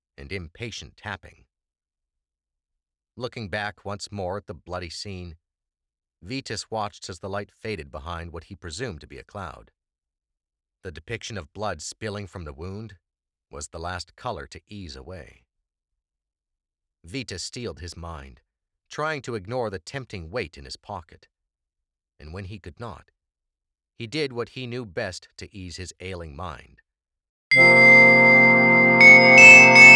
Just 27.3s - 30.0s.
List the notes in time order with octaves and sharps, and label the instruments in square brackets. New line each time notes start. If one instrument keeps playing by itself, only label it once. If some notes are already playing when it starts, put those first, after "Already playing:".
[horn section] C3 F3 A#3 [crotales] C7
[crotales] C#7
E7
C#7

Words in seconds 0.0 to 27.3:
and impatient tapping. Looking back once more at the bloody scene, Vetus watched as the light faded behind what he presumed to be a cloud. The depiction of blood spilling from the wound was the last color to ease away. Vetus steeled his mind, trying to ignore the tempting weight in his pocket. And when he could not, he did what he knew best to ease his ailing mind.